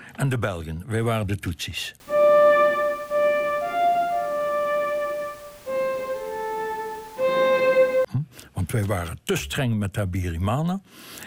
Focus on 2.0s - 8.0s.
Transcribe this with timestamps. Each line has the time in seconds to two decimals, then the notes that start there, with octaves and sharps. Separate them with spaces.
2.10 D5
3.12 D5
3.63 F5
4.14 D5
5.67 C5
6.18 A4
7.20 C5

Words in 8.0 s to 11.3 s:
Hm? Want wij waren te streng met Habirimana